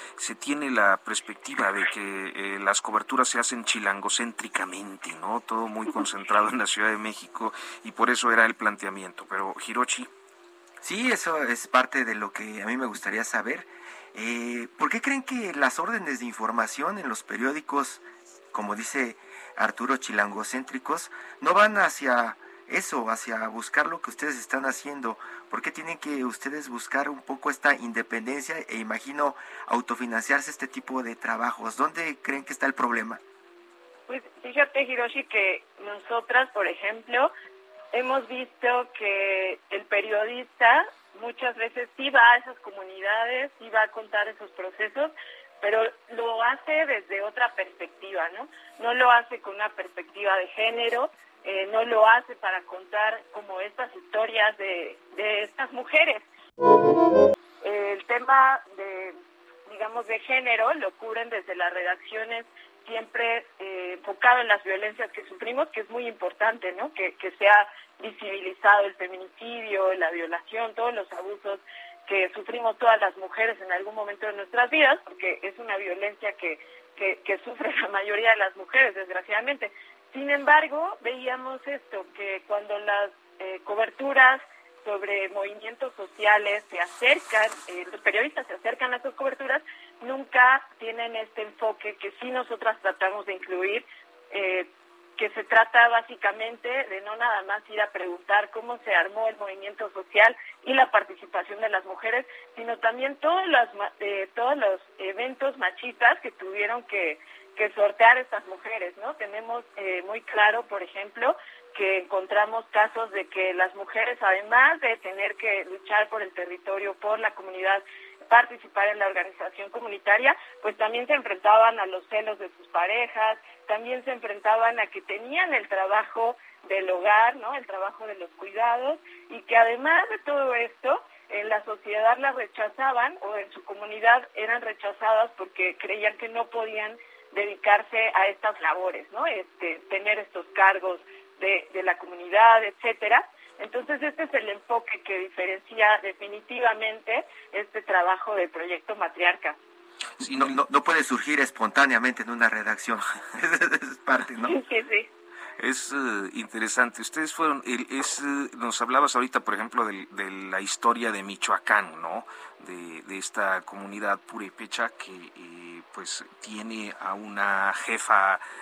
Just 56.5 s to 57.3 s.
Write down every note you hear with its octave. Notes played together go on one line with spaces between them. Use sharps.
D3 G#3 F4 B4
B2 D3 D#3 F4
E4 F4
F#2 F#3 G#3 C5